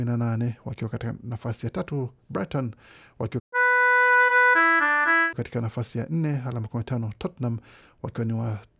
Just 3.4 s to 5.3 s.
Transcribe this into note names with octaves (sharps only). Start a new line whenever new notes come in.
B4
B4
E4
D4
E4